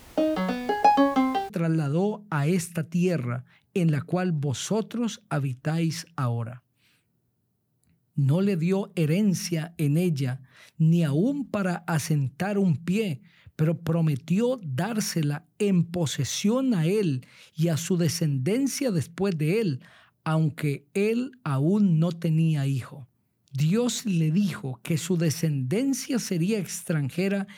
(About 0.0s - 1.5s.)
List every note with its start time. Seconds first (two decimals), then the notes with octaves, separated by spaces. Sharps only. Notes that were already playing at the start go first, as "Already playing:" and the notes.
0.17 D#4
0.36 F#3
0.48 B3
0.69 G#4
0.84 G#5
0.97 C#4
1.16 C4
1.35 G4